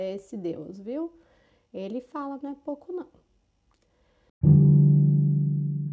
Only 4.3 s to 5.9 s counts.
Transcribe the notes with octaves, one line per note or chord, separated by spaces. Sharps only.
D3 E3 F3 G3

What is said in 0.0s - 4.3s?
é esse Deus, viu? Ele fala, não é pouco não.